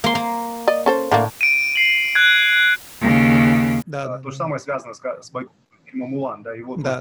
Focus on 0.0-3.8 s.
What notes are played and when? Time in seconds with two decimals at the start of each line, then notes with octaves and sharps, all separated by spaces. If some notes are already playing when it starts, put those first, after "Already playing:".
0.04 A#3 C6
0.15 A#3
0.68 D5 D#5
0.86 C#4 A4 C5
1.11 A2 D3 A3 A#3
1.41 D7 D#7
1.76 C7 F#7
2.15 F#6 G#6
3.00 D#2 C#3